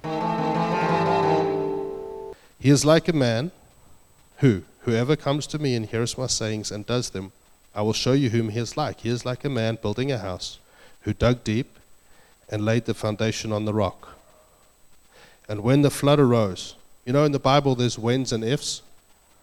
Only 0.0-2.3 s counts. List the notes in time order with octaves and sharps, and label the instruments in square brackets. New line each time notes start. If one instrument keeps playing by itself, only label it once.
[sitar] D#3 [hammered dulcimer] A3
[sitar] E3 [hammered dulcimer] A3
[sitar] D#3 [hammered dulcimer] C4
[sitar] E3 [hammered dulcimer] A3
[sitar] F3 [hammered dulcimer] G3
[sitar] D#3
[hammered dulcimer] G2 [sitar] E3
[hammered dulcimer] D3 [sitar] E3
[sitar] D#3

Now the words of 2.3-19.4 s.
He is like a man who, whoever comes to me and hears my sayings and does them, I will show you whom he is like. He is like a man building a house who dug deep and laid the foundation on the rock. And when the flood arose, you know, in the Bible there's whens and ifs.